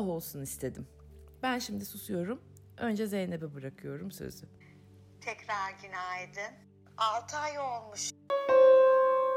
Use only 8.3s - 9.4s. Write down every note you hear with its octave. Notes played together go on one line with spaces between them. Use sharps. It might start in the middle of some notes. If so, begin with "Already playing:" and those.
Already playing: C#5
C5